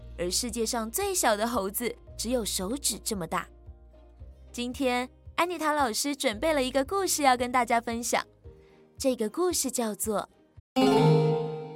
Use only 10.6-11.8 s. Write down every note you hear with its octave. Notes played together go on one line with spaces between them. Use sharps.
C4
G#3
F4
A3
D#3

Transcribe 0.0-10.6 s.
而世界上最小的猴子只有手指这么大。今天安妮塔老师准备了一个故事要跟大家分享，这个故事叫做